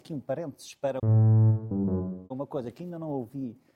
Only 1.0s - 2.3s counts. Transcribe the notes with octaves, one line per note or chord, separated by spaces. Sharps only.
A2
G2
F#2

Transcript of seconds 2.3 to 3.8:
uma coisa que ainda não ouvi